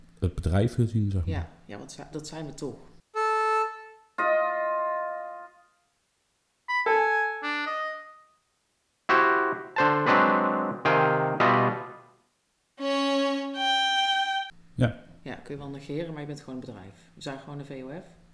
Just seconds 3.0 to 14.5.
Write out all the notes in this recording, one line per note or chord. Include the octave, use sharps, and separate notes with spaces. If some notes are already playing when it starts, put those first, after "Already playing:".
A4
F4 D#5
B5
A4 G#5
D4
D#5
E4 F#4 G4 C5
D3 C5 A5
F#3 G#3 C4 D4 B4
C3 D#3 F5 G5 G#5
B2 G3 F4 D#5 E5
C#4 C#5
G5